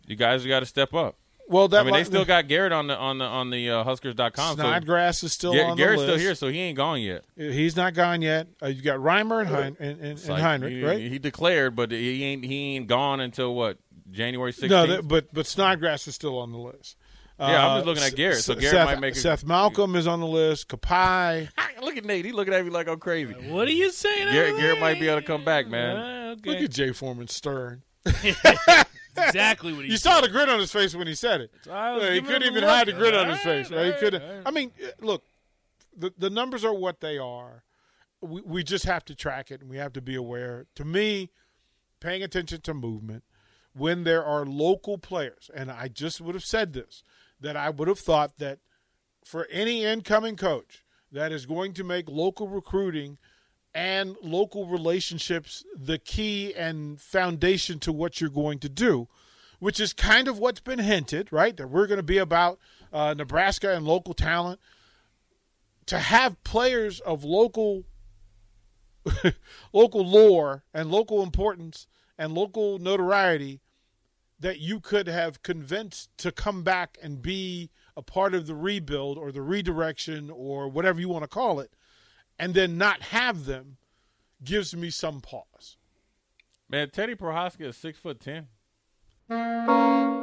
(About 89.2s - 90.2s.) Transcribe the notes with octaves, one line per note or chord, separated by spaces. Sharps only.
A#3
A#3 C#4 B4 F5 A#5 C#6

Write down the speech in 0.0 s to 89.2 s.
You guys got to step up. Well, that I mean, they still got Garrett on the on the on the uh, Huskers.com. So Snodgrass is still Gar- on Garrett's the still here, so he ain't gone yet. He's not gone yet. Uh, you got Reimer and, hein- and, and, and like, Heinrich, he, right? He declared, but he ain't he ain't gone until what January 16th. No, that, but but Snodgrass is still on the list. Yeah, I'm just Uh, looking at Garrett, so Garrett Seth, might make a- Seth Malcom is on the list. Kapai. Look at Nate. He looking at me like I'm crazy. What are you saying? Garrett, Garrett might be able to come back, man. Uh, Look at Jay Foreman Stern. exactly what he You said. saw the grin on his face when he said it. Yeah, he couldn't even hide the grin on his face. right, right? He couldn't. right. I mean, uh, look, the the numbers are what they are. We we just have to track it, and we have to be aware. To me, paying attention to movement when there are local players, and I just would have said this that I would have thought that for any incoming coach that is going to make local recruiting and local relationships the key and foundation to what you're going to do, which is kind of what's been hinted, right? That we're going to be about uh, Nebraska and local talent. To have players of local local lore and local importance and local notoriety that you could have convinced to come back and be a part of the rebuild or the redirection or whatever you want to call it, and then not have them gives me some pause. Man, Teddy Prochazka is six foot ten.